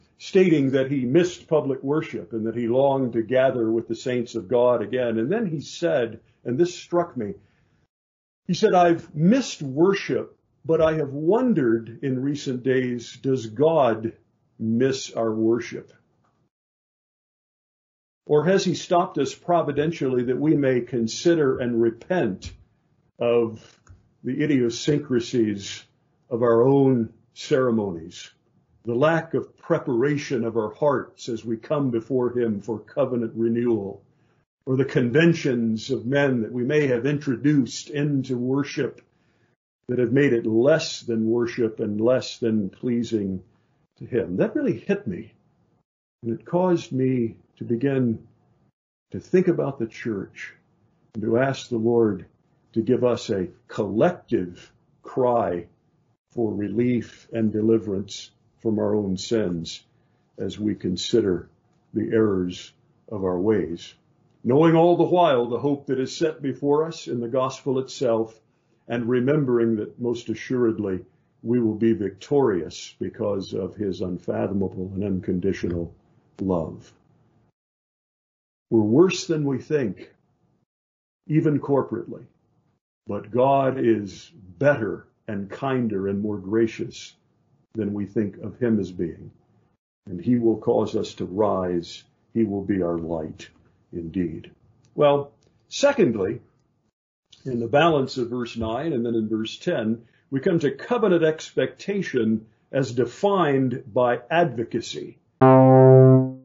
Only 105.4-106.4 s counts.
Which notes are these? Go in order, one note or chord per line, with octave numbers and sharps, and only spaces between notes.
C3